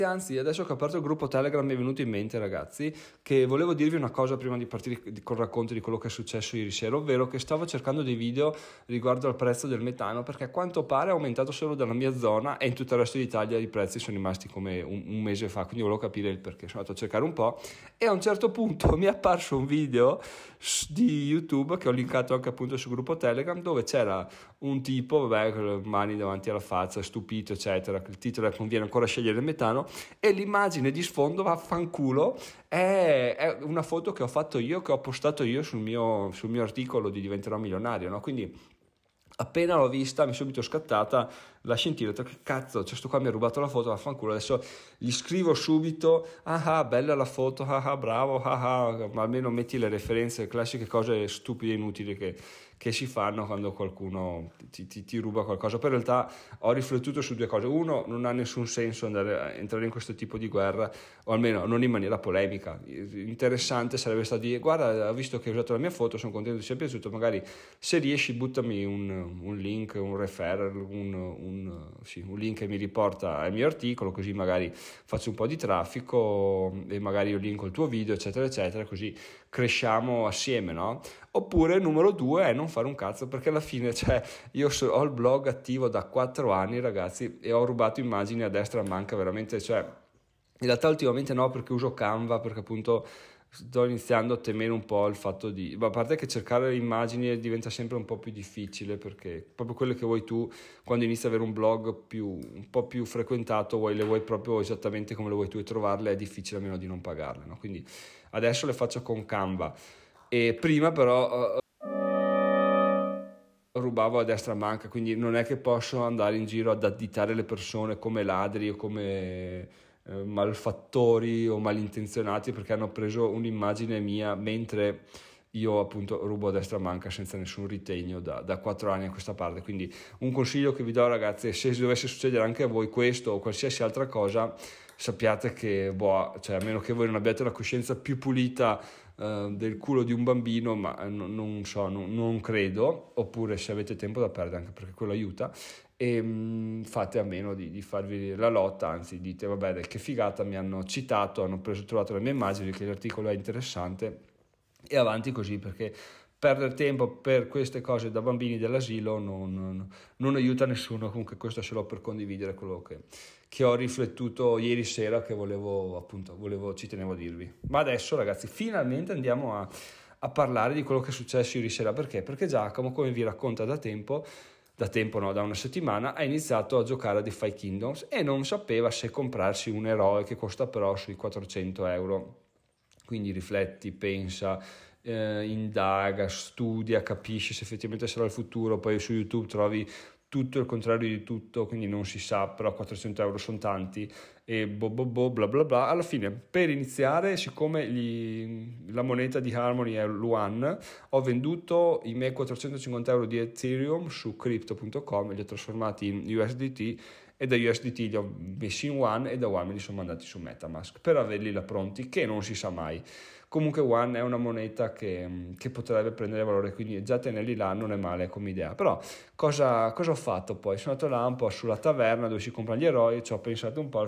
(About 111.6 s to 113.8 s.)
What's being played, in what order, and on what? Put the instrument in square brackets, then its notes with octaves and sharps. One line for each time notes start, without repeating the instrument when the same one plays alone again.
[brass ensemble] G3 B3 C#4 D5 D#5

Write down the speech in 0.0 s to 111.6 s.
anzi, adesso che ho aperto il gruppo Telegram mi è venuto in mente, ragazzi, che volevo dirvi una cosa prima di partire col racconto di quello che è successo ieri sera, ovvero che stavo cercando dei video riguardo al prezzo del metano, perché a quanto pare è aumentato solo dalla mia zona e in tutto il resto d'Italia i prezzi sono rimasti come un, un mese fa, quindi volevo capire il perché. Sono andato a cercare un po' e a un certo punto mi è apparso un video di YouTube che ho linkato anche appunto sul gruppo Telegram, dove c'era un tipo, vabbè, con le mani davanti alla faccia, stupito, eccetera, il titolo è conviene ancora scegliere il metano lontano e l'immagine di sfondo vaffanculo è, è una foto che ho fatto io, che ho postato io sul mio, sul mio articolo di Diventerò Milionario, no? quindi appena l'ho vista mi è subito scattata la scintilla, ho detto che cazzo, cioè sto qua mi ha rubato la foto, vaffanculo, adesso gli scrivo subito, ah ah, bella la foto, ah ah, bravo, ah ah, ma almeno metti le referenze, le classiche cose stupide e inutili che, che si fanno quando qualcuno ti, ti, ti, ruba qualcosa. Poi in realtà ho riflettuto su due cose. Uno, non ha nessun senso andare entrare in questo tipo di guerra, o almeno non in maniera polemica. Interessante sarebbe stato dire, guarda, visto che hai usato la mia foto, sono contento ti sia piaciuto, magari se riesci buttami un, un link, un referral, un, un, sì, un link che mi riporta al mio articolo, così magari faccio un po' di traffico e magari io linko il tuo video, eccetera, eccetera, così cresciamo assieme, no? Oppure numero due è non fare un cazzo perché alla fine cioè, io so, ho il blog attivo da 4 anni ragazzi e ho rubato immagini a destra manca veramente, cioè in realtà ultimamente no perché uso Canva perché appunto sto iniziando a temere un po' il fatto di a parte che cercare le immagini diventa sempre un po' più difficile perché proprio quelle che vuoi tu quando inizi ad avere un blog più, un po' più frequentato vuoi, le vuoi proprio esattamente come le vuoi tu e trovarle è difficile a meno di non pagarle no? quindi adesso le faccio con Canva e prima però